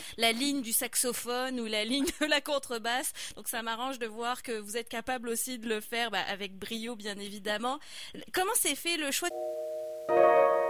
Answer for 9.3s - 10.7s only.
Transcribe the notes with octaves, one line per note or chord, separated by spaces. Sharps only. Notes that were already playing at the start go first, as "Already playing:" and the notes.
Already playing: F4 A#4 D#5 F#5
F4 A#4 D#5 F5 A#5
C#5
D#5
C#5